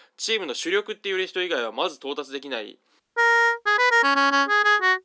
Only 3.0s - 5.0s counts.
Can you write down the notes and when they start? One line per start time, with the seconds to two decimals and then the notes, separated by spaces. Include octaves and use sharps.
3.17 A#4
3.66 G#4
3.78 B4
3.91 A#4
4.03 C#4
4.15 C#4
4.32 C#4
4.48 G#4
4.64 G#4
4.82 F#4